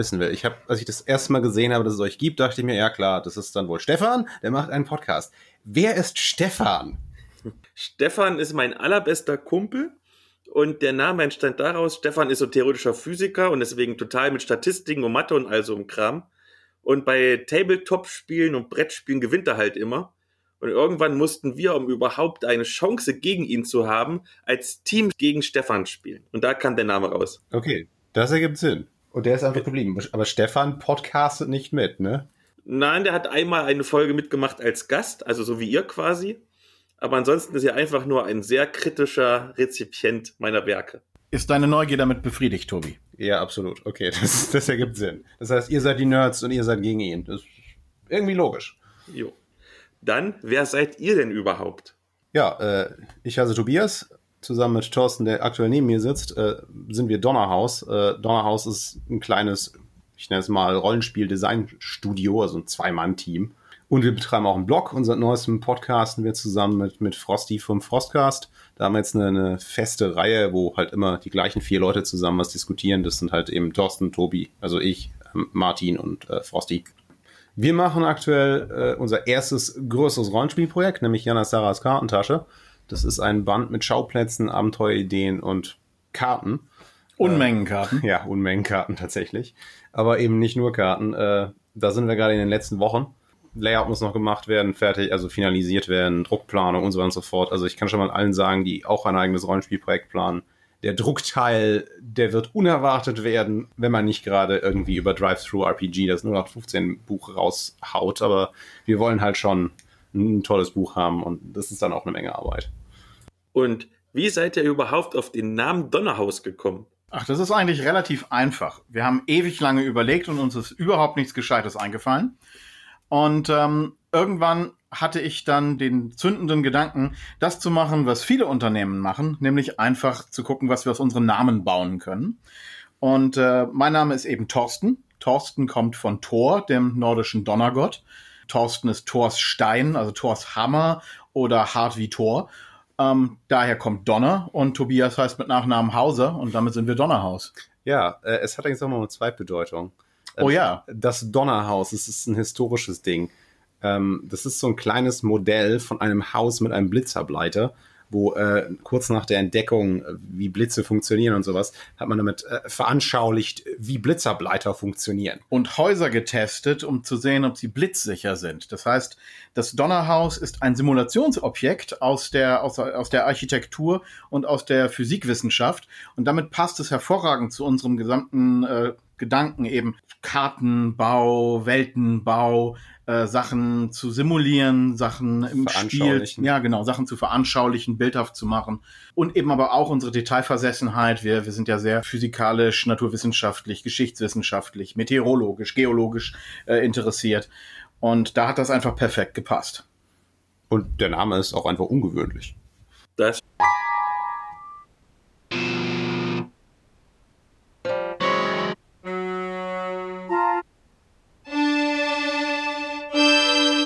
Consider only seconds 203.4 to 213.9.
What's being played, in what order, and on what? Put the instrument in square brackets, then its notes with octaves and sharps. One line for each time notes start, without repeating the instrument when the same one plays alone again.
[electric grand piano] G#5 A#5 B5 D6 B6
[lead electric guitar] B2 F3
[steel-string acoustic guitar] F3 G3
[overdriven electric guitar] F#3 G#3 [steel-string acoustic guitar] C4 E4 [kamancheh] C#5
[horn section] F#3
[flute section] F4 A5 A#5
[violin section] D4 A5
D4 B4 E6 G6